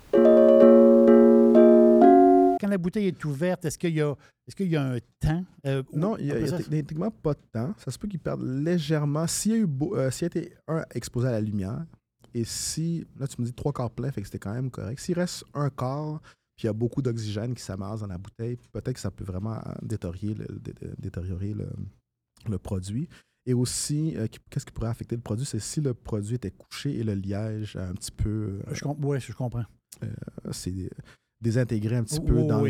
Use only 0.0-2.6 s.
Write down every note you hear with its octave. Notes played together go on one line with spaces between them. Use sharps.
A#3 F4 G#4 C#5
D#5
C#5
C#5
A#3 F4 G#4 C#5
A#3 F4 G#4
A#3 F4 G#4 D#5
C#4 F#4 F5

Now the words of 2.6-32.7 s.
Quand la bouteille est ouverte, est-ce qu'il y a, est-ce qu'il y a un temps? Euh, Non, il n'y a, il y a techniquement pas de temps. Ça se peut qu'il perde légèrement. S'il y a eu beau- s'il y a été un exposé à la lumière, et si, là tu me dis trois quarts plein, fait que c'était quand même correct. S'il reste un quart, puis il y a beaucoup d'oxygène qui s'amasse dans la bouteille, peut-être que ça peut vraiment euh, détériorer le, dé- dé- détériorer le, le produit. Et aussi, euh, qu'est-ce qui pourrait affecter le produit, c'est si le produit était couché et le liège a un petit peu, euh, Je, ouais, je comprends. c'est dé- désintégré un petit Oh, peu oh, dans oui.